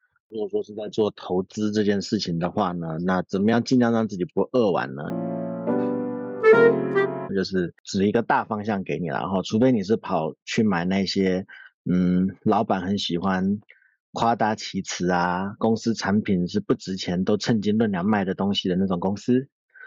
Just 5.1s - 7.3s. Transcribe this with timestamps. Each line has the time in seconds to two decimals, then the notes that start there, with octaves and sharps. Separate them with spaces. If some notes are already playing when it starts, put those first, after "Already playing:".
Already playing: A#2 F3 A3 C#4 E4
5.67 B2 G3 B3 D4
6.43 A4
6.52 C#3 F#3 A3 C4 E4 A#4
6.95 G4